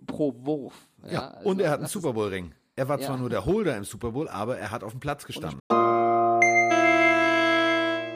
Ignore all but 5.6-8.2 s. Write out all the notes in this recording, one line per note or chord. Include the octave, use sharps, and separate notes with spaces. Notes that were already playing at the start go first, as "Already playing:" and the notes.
A#2 D#5 C6
C7
E4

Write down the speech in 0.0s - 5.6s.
Pro Wurf. Ja. also und er hat einen Super Bowl Ring. Er war zwar nur der Holder im Super Bowl, aber er hat auf dem Platz gestanden.